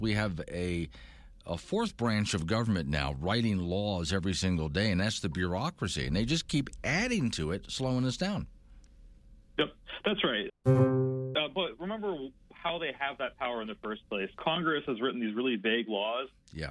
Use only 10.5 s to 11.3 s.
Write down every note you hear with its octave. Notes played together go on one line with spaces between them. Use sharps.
C3